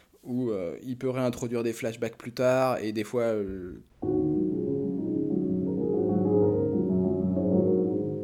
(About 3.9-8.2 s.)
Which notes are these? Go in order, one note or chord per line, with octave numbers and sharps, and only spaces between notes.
D#2 F#4
D#3
F#3
C#2
C#3
F#3
C#2 D#4
C#3
F#3
F#2
C#3
A#4
F#3 G#4
G#2 F#4
F#3 F#4
G#2 G#4
D#2 A#4
C#3
F#3
F#2
F#3
F#2
G#2 C#5
F#3 A#4
G#2 F#4
G#2
D#3